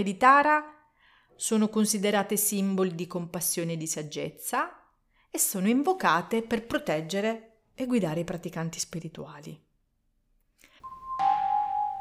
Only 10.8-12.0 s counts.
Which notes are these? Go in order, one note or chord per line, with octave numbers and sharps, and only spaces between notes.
C6
G5 G#5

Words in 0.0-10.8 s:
di tara sono considerate simboli di compassione e di saggezza e sono invocate per proteggere e guidare i praticanti spirituali.